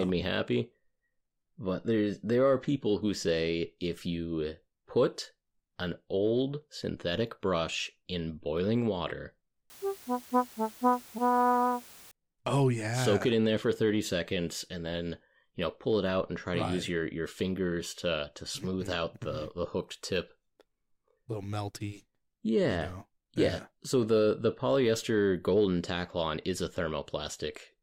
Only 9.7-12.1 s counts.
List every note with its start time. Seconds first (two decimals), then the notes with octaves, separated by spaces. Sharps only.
9.82 G4
10.07 B3
10.32 B3
10.57 A3
10.82 B3
11.14 A3
11.19 B3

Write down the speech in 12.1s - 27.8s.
oh yeah. soak it in there for 30 seconds and then you know pull it out and try to Right. use your your fingers to to smooth out the the hooked tip A little melty. you yeah know. yeah so the the polyester golden taklon is a thermoplastic